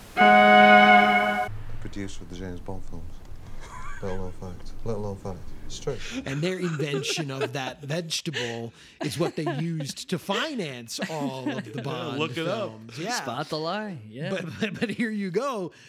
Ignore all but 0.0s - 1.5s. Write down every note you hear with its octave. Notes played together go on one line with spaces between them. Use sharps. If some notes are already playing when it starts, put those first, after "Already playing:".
G#3 F#5